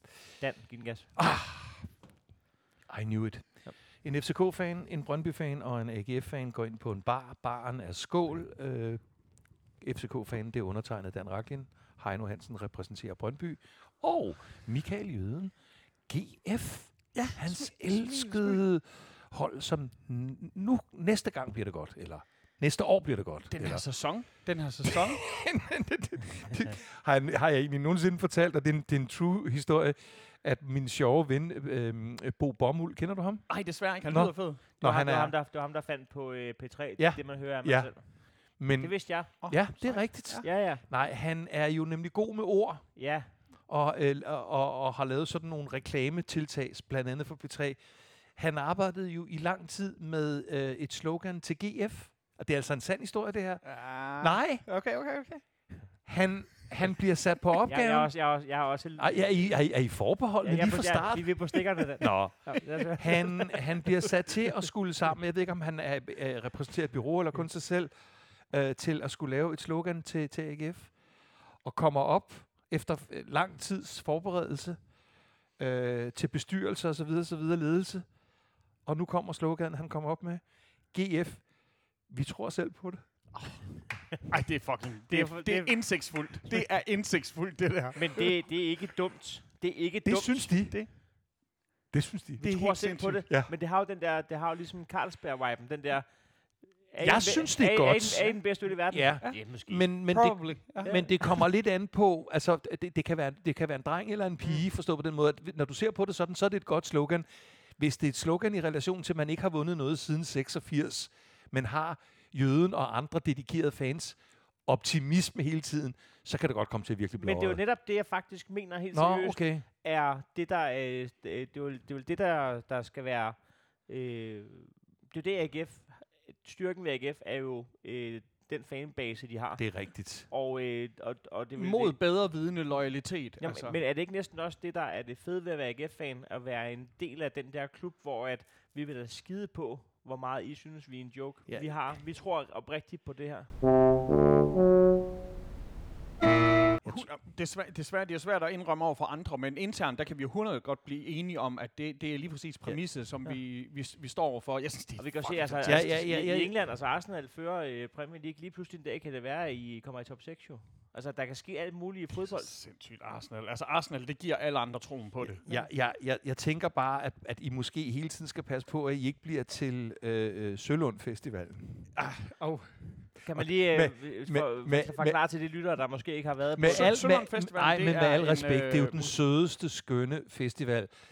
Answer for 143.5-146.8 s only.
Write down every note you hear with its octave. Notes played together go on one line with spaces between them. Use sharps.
C3
D2
F#3
A#2 E4 E5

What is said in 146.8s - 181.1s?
Er svært, det, er svært, det er svært at indrømme over for andre, men internt, der kan vi jo 100 godt blive enige om, at det, det er lige præcis præmisset, som Ja. vi, vi, vi står overfor. Jeg synes, det er Og vi kan se, altså. Ja, altså ja, ja, i, ja. i England, altså Arsenal fører øh, Premier League, lige pludselig en dag kan det være, at I kommer i top 6 jo. Altså, der kan ske alt muligt i fodbold. Sindssygt Arsenal. Altså Arsenal, det giver alle andre troen på det. Jeg, jeg, jeg, jeg tænker bare, at, at I måske hele tiden skal passe på, at I ikke bliver til øh, øh, Sølund Festivalen. Oh. Kan man lige øh, med- med, med- for, med- for, forklare til de lyttere, der måske ikke har været Med på al, Sølund Festival, nej, det men med er al en, respekt, det er jo øh, den sødeste, skønne festival.